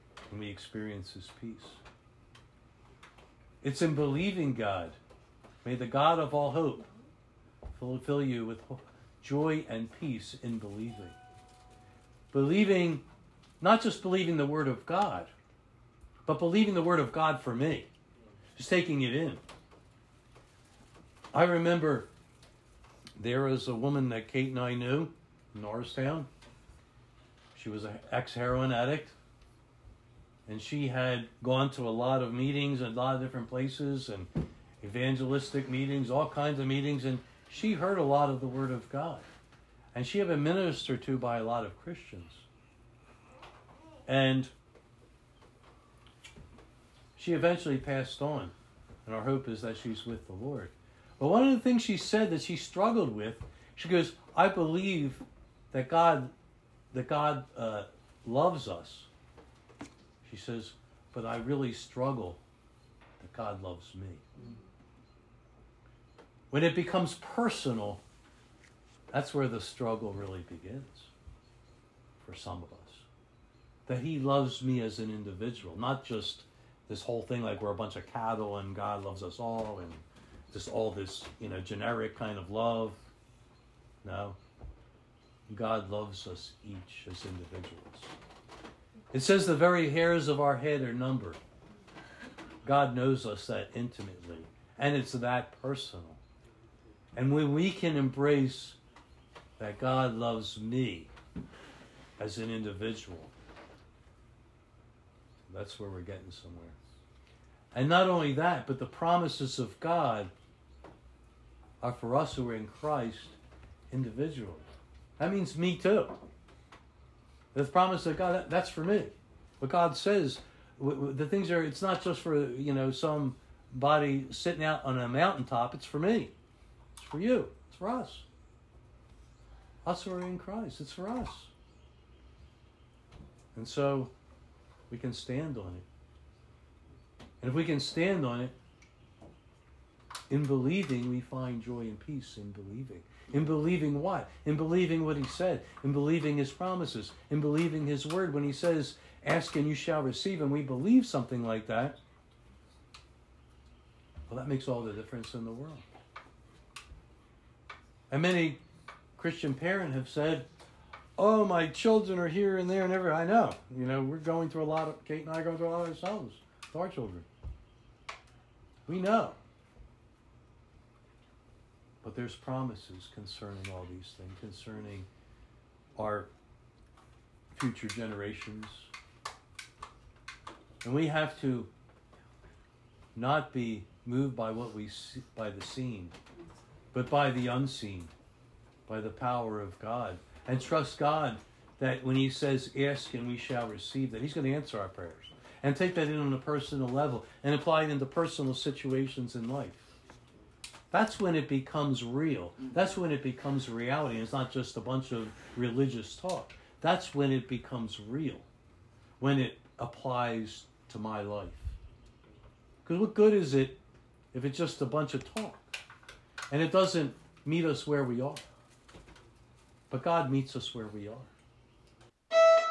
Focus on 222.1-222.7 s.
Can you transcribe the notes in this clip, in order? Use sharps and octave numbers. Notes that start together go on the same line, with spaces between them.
E5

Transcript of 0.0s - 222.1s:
and we experience his peace. It's in believing God. May the God of all hope fill you with joy and peace in believing. Believing, not just believing the Word of God, but believing the Word of God for me. Just taking it in. I remember there was a woman that Kate and I knew in Norristown. She was an ex heroin addict. And she had gone to a lot of meetings in a lot of different places and evangelistic meetings, all kinds of meetings. And she heard a lot of the Word of God. And she had been ministered to by a lot of Christians. And she eventually passed on. And our hope is that she's with the Lord. But one of the things she said that she struggled with, she goes, I believe that God, that God uh, loves us. She says, but I really struggle that God loves me. When it becomes personal, that's where the struggle really begins for some of us. That He loves me as an individual, not just this whole thing like we're a bunch of cattle and God loves us all and just all this, you know, generic kind of love. No. God loves us each as individuals. It says the very hairs of our head are numbered. God knows us that intimately, and it's that personal. And when we can embrace that God loves me as an individual, that's where we're getting somewhere. And not only that, but the promises of God are for us who are in Christ individually. That means me too. The promise of God, that's for me. But God says, the things are, it's not just for, you know, some body sitting out on a mountaintop. It's for me. It's for you. It's for us. Us who are in Christ. It's for us. And so we can stand on it. And if we can stand on it, in believing, we find joy and peace in believing. In believing what? In believing what he said. In believing his promises. In believing his word. When he says, Ask and you shall receive, and we believe something like that, well, that makes all the difference in the world. And many Christian parent have said, Oh, my children are here and there and everywhere. I know. You know, we're going through a lot of, Kate and I are going through a lot ourselves with our children. We know. But there's promises concerning all these things, concerning our future generations. And we have to not be moved by what we see, by the seen, but by the unseen, by the power of God and trust God that when He says, Ask and we shall receive, that He's going to answer our prayers. And take that in on a personal level and apply it into personal situations in life. That's when it becomes real. That's when it becomes reality. It's not just a bunch of religious talk. That's when it becomes real. When it applies to my life. Because what good is it if it's just a bunch of talk and it doesn't meet us where we are? But God meets us where we are.